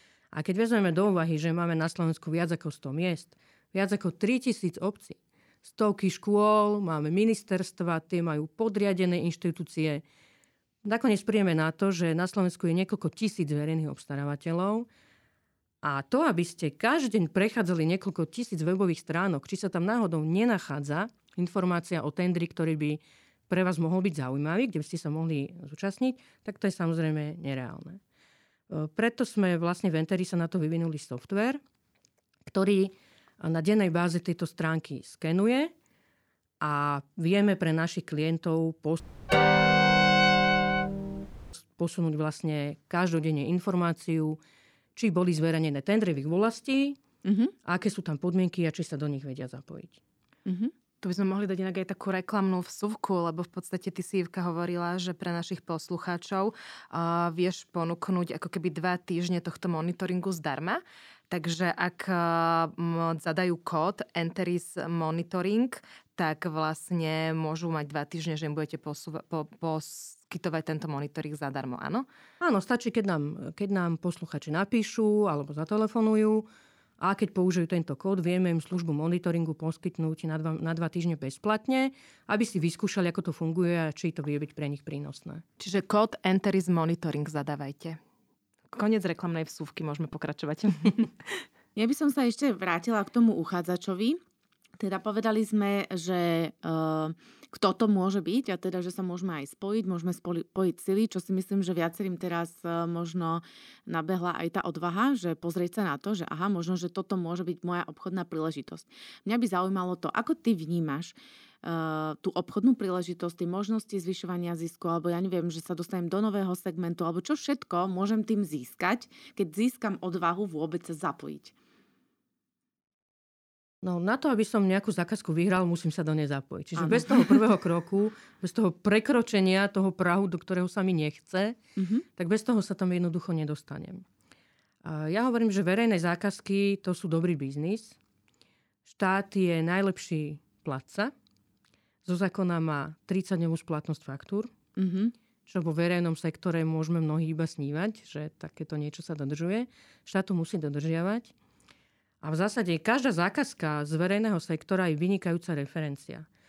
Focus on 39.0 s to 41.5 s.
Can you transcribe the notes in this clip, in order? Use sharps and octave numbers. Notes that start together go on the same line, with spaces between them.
D#3 G3 B3 C5 F#5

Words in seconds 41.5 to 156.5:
posunúť vlastne každodenne informáciu, či boli zverejnené tendry v ich vlasti, uh-huh. aké sú tam podmienky a či sa do nich vedia zapojiť. Uh-huh. Tu by sme mohli dať inak aj takú reklamnú vsuvku, lebo v podstate ty si Ivka hovorila, že pre našich poslucháčov uh, vieš ponúknuť ako keby dva týždne tohto monitoringu zdarma. Takže ak uh, zadajú kód Enteris Monitoring, tak vlastne môžu mať dva týždne, že im budete posúva- po, poskytovať tento monitoring zadarmo, áno? Áno, stačí, keď nám, keď nám posluchači napíšu alebo zatelefonujú a keď použijú tento kód, vieme im službu monitoringu poskytnúť na dva, na dva týždne bezplatne, aby si vyskúšali, ako to funguje a či to vie byť pre nich prínosné. Čiže kód Enteris Monitoring zadávajte. Konec reklamnej vsúvky, môžeme pokračovať. ja by som sa ešte vrátila k tomu uchádzačovi. Teda povedali sme, že uh, kto to môže byť a teda, že sa môžeme aj spojiť, môžeme spojiť sily, čo si myslím, že viacerým teraz uh, možno nabehla aj tá odvaha, že pozrieť sa na to, že aha, možno, že toto môže byť moja obchodná príležitosť. Mňa by zaujímalo to, ako ty vnímaš uh, tú obchodnú príležitosť, tie možnosti zvyšovania zisku, alebo ja neviem, že sa dostanem do nového segmentu, alebo čo všetko môžem tým získať, keď získam odvahu vôbec sa zapojiť. No na to, aby som nejakú zákazku vyhral, musím sa do nej zapojiť. Čiže ano. bez toho prvého kroku, bez toho prekročenia toho prahu, do ktorého sa mi nechce, uh-huh. tak bez toho sa tam jednoducho nedostanem. Ja hovorím, že verejné zákazky to sú dobrý biznis. Štát je najlepší platca. Zo zákona má 30-dňovú splatnosť faktúr, uh-huh. čo vo verejnom sektore môžeme mnohí iba snívať, že takéto niečo sa dodržuje. Štát to musí dodržiavať. A v zásade každá zákazka z verejného sektora je vynikajúca referencia.